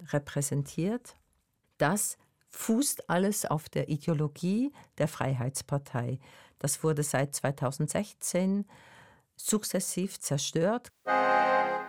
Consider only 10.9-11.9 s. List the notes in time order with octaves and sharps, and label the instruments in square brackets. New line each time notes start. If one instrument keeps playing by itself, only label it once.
[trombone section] C#2 F3 C4 [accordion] G#4 C5 [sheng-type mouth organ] D#5 F#5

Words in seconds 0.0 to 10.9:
repräsentiert. Das fußt alles auf der Ideologie der Freiheitspartei. Das wurde seit 2016 sukzessiv zerstört.